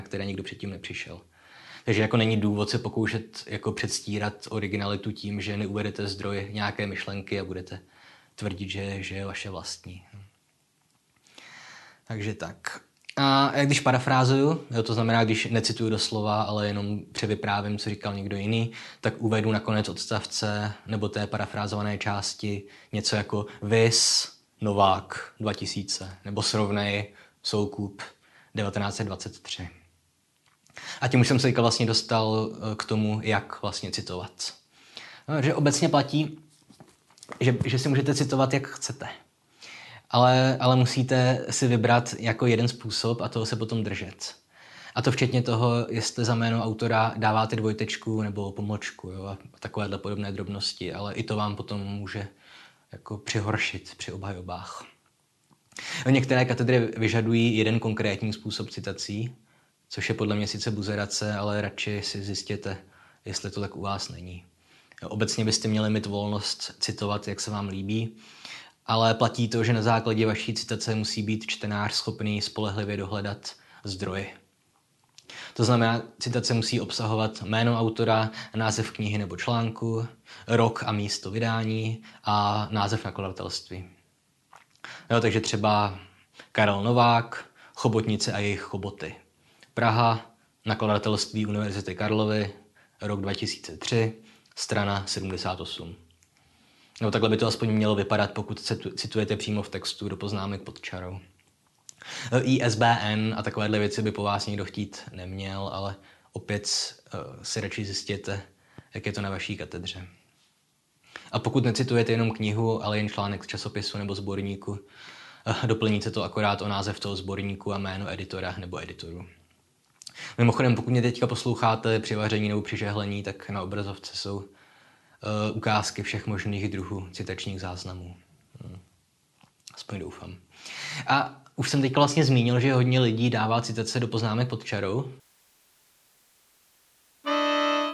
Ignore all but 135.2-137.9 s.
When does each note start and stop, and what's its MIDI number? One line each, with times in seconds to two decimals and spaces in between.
137.27 137.89 57
137.27 137.89 62
137.27 137.89 64
137.27 137.89 75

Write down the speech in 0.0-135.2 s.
které nikdo předtím nepřišel. Takže jako není důvod se pokoušet jako předstírat originalitu tím, že neuvedete zdroj nějaké myšlenky a budete tvrdit, že, že je vaše vlastní. Takže tak. A když parafrázuju, jo, to znamená, když necituju doslova, ale jenom převyprávím, co říkal někdo jiný, tak uvedu nakonec odstavce nebo té parafrázované části něco jako Vis, Novák 2000, nebo srovnej Soukup 1923. A tím už jsem se teďka vlastně dostal eh, k tomu, jak vlastně citovat. No, že obecně platí, že, že si můžete citovat, jak chcete. Ale, ale musíte si vybrat jako jeden způsob a toho se potom držet. A to včetně toho, jestli za jméno autora dáváte dvojtečku nebo pomlčku jo, a takovéhle podobné drobnosti, ale i to vám potom může jako přihoršit při obhajobách. Některé katedry vyžadují jeden konkrétní způsob citací, což je podle mě sice buzerace, ale radši si zjistěte, jestli to tak u vás není. Obecně byste měli mít volnost citovat, jak se vám líbí, ale platí to, že na základě vaší citace musí být čtenář schopný spolehlivě dohledat zdroje. To znamená, citace musí obsahovat jméno autora, název knihy nebo článku, rok a místo vydání a název nakladatelství. Jo, takže třeba Karel Novák, Chobotnice a jejich choboty. Praha, nakladatelství Univerzity Karlovy, rok 2003, strana 78. No takhle by to aspoň mělo vypadat, pokud citujete přímo v textu do poznámek pod čarou. ISBN a takovéhle věci by po vás někdo chtít neměl, ale opět uh, si radši zjistěte, jak je to na vaší katedře. A pokud necitujete jenom knihu, ale jen článek z časopisu nebo sborníku, uh, doplníte to akorát o název toho sborníku a jméno editora nebo editoru. Mimochodem, pokud mě teďka posloucháte při vaření nebo při žehlení, tak na obrazovce jsou ukázky všech možných druhů citačních záznamů. Hmm. Aspoň doufám. A už jsem teď vlastně zmínil, že hodně lidí dává citace do poznámek pod čarou,